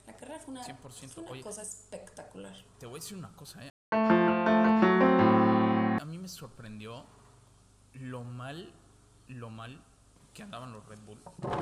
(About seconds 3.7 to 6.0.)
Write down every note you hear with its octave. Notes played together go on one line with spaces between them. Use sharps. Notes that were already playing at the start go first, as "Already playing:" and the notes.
A3
F3
F3
A3
A3
F#3
C4
A2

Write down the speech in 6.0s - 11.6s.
a mí me sorprendió lo mal, lo mal que andaban los Red Bull